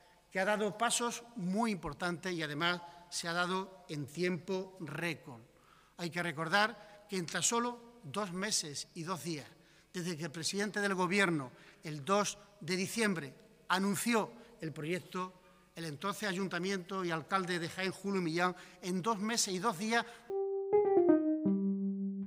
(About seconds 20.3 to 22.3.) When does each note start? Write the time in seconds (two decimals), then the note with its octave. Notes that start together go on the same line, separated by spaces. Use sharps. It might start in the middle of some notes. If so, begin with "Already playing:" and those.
Already playing: G4
20.73 G#4
20.85 G4
20.97 F4
21.09 D#4
21.45 G3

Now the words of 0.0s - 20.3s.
que ha dado pasos muy importantes y además se ha dado en tiempo récord. Hay que recordar que en tan solo dos meses y dos días, desde que el presidente del Gobierno, el 2 de diciembre, anunció el proyecto, el entonces ayuntamiento y alcalde de Jaén, Julio Millán, en dos meses y dos días